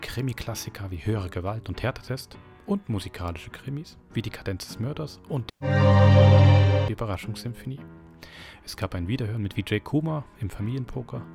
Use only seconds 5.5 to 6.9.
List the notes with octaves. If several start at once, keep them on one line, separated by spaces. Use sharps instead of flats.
G2 C#3 C5 D5 G5 A#5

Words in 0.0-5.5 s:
Krimi-Klassiker wie Höhere Gewalt und Härtetest und musikalische Krimis wie Die Kadenz des Mörders und